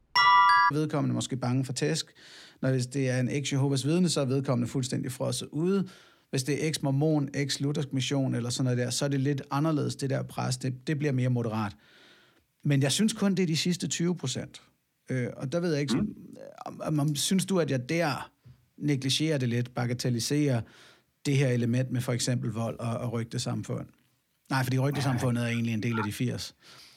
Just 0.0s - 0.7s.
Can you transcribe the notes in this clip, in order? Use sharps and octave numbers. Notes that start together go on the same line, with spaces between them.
B5 D6 F6 B6
G#6